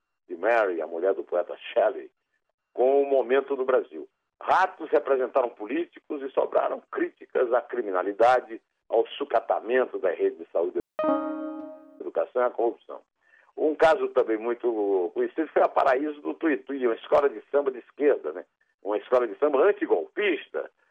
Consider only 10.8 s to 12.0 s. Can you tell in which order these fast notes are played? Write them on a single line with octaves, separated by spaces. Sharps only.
D#5 D#4 C#4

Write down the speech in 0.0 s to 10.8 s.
de Mary, a mulher do poeta Shelley, com o momento do Brasil. Ratos representaram políticos e sobraram críticas à criminalidade, ao sucatamento da rede de saúde e